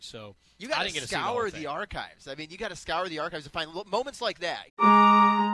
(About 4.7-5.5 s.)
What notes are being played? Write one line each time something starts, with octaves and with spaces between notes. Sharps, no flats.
G#3 A#5 D6